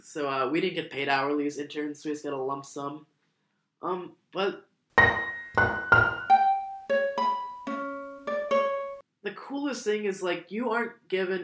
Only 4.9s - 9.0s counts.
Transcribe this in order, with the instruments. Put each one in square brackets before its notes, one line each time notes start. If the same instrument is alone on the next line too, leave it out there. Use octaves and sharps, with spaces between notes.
[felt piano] A#6
F#6
F6
[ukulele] G5
C#5
B5
C#4
D5
C#5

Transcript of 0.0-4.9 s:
So uh, we didn't get paid hourly as interns, so we just got a lump sum. Um, but